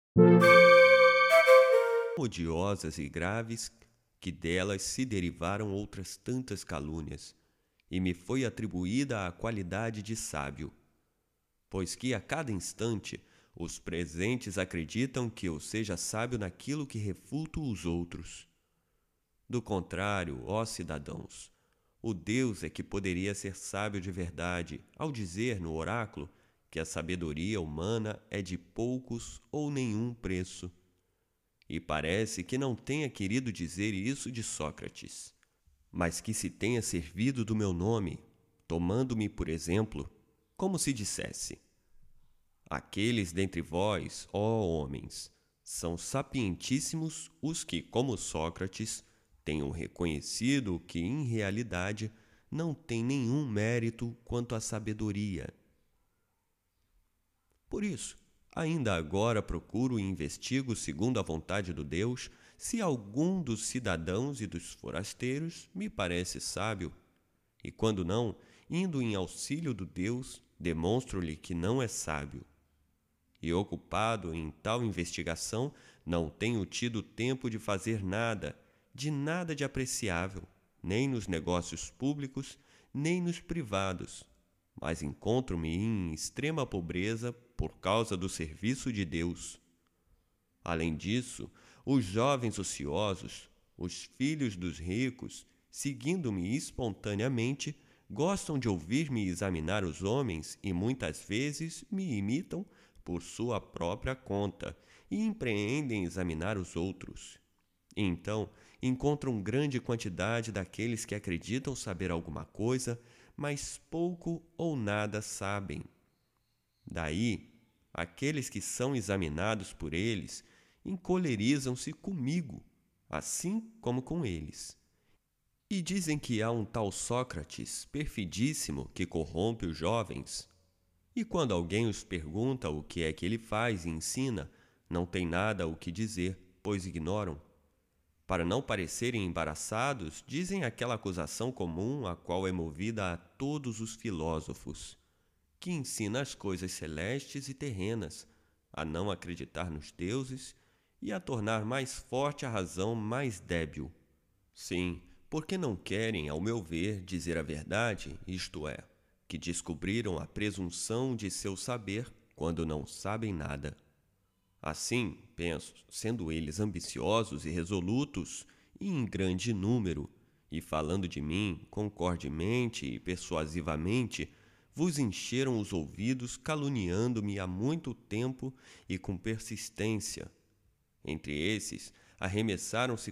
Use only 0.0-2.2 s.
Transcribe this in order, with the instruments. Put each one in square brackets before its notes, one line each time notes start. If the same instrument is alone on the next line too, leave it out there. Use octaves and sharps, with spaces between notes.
[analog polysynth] A#2 F3 A4
[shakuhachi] C5 [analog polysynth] D6 G6 C#7
[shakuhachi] E5
C5
A#4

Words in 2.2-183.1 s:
odiosas e graves que delas se derivaram outras tantas calúnias e me foi atribuída a qualidade de sábio, pois que a cada instante os presentes acreditam que eu seja sábio naquilo que refuto os outros. Do contrário, ó cidadãos, o Deus é que poderia ser sábio de verdade ao dizer no oráculo que a sabedoria humana é de poucos ou nenhum preço. E parece que não tenha querido dizer isso de Sócrates mas que se tenha servido do meu nome, tomando-me por exemplo, como se dissesse: Aqueles dentre vós, ó homens, são sapientíssimos os que, como Sócrates, tenham reconhecido que, em realidade, não tem nenhum mérito quanto à sabedoria. Por isso, ainda agora procuro e investigo, segundo a vontade do Deus, se algum dos cidadãos e dos forasteiros me parece sábio, e quando não, indo em auxílio do Deus, demonstro-lhe que não é sábio. E ocupado em tal investigação, não tenho tido tempo de fazer nada, de nada de apreciável, nem nos negócios públicos, nem nos privados, mas encontro-me em extrema pobreza por causa do serviço de Deus. Além disso, os jovens ociosos, os filhos dos ricos, seguindo-me espontaneamente, gostam de ouvir-me examinar os homens e muitas vezes me imitam por sua própria conta e empreendem examinar os outros. então encontram grande quantidade daqueles que acreditam saber alguma coisa, mas pouco ou nada sabem. Daí, aqueles que são examinados por eles encolerizam-se comigo, assim como com eles. E dizem que há um tal Sócrates perfidíssimo que corrompe os jovens. E quando alguém os pergunta o que é que ele faz e ensina, não tem nada o que dizer, pois ignoram. Para não parecerem embaraçados, dizem aquela acusação comum a qual é movida a todos os filósofos, que ensina as coisas celestes e terrenas, a não acreditar nos deuses e a tornar mais forte a razão mais débil. Sim, porque não querem, ao meu ver, dizer a verdade, isto é, que descobriram a presunção de seu saber quando não sabem nada. Assim, penso, sendo eles ambiciosos e resolutos, e em grande número, e falando de mim concordemente e persuasivamente, vos encheram os ouvidos caluniando-me há muito tempo e com persistência, entre esses, arremessaram-se